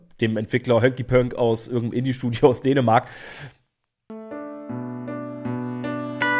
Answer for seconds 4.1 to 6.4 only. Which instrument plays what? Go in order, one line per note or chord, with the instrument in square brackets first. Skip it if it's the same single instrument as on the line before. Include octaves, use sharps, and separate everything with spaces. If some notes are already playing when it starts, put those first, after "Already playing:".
Already playing: [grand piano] A3
D4
B2
D4
B2
D4
[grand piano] D4 [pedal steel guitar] B4